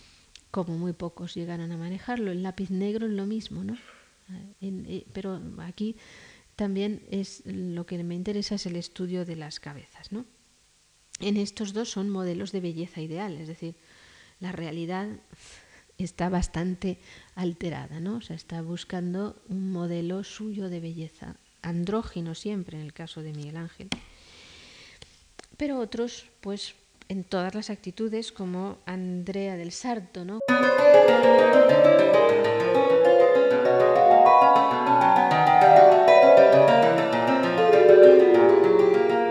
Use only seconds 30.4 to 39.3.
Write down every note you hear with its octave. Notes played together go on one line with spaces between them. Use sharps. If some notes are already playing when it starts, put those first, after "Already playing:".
Already playing: C#5
B3
C5
D4
G#4 C5
B4
A#3
B4
A#3 C5
D#4 D#5
C4 C5 D5
D3 C#5 D#5
E4 C#5
G3
G#3 A#4
A2
A2
F3
C5
C#4 B4
B4
E3
C#5
F4 C5
G#3 B4
C#4
B2
F#4 C#5 D#5
G#3
F#4 D#5 F5
A#3 F#5 G#5
B4 B5 C#6
C#4
A3
B2
C#4 A5
G#5
F#3 G5 A5
B3 F#5 G#5
D#3
D#3 G5
F#5
G3 F5
F#4 E5 F#5
A3
B4 D5 E5
C#5 D#5
C#4
C5 D5
G3 C#5 D#5
C#3
A#3
E3
A3
A#2
C4
F3
F4 A4
G#4
G3
F#4
G3 F#4
C4
B3 F4
F4
A#2 G4
E4 G#4
F#3
G4
A#3
A#3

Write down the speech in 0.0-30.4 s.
como muy pocos llegaron a manejarlo. El lápiz negro es lo mismo, ¿no? Eh, pero aquí también es lo que me interesa es el estudio de las cabezas, ¿no? En estos dos son modelos de belleza ideal, es decir, la realidad está bastante alterada, ¿no? O sea, está buscando un modelo suyo de belleza, andrógino siempre en el caso de Miguel Ángel. Pero otros, pues en todas las actitudes, como Andrea del Sarto, ¿no?